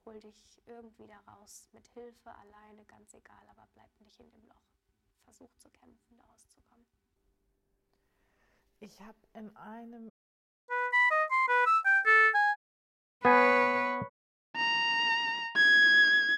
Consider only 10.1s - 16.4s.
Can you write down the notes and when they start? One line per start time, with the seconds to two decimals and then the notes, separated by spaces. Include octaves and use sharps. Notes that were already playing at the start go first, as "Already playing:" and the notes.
10.71 B4
10.93 B5
11.11 D#5
11.31 C6
11.48 B4
11.66 E6
11.85 G5
12.06 A4
12.34 G#5
13.25 B3 B4 C#5 G#5
14.56 A#5
15.57 G#6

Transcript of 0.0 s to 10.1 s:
Hol dich irgendwie da raus. Mit Hilfe, alleine, ganz egal, aber bleib nicht in dem Loch. Versuch zu kämpfen, da rauszukommen. Ich habe in einem